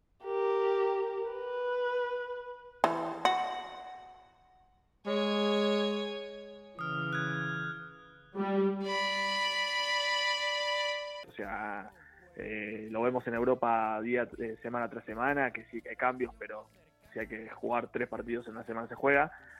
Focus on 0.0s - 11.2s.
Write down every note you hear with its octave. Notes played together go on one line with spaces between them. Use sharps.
G4 A#4
B4
E3
F#4
G#3 C#5 G#5
C#3 E3 D#6 F6
F#6 G#6
G3
D5 B5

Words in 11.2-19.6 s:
O sea, eh, lo vemos en Europa día, eh, semana tras semana, que sí que hay cambios, pero si hay que jugar tres partidos en una semana se juega.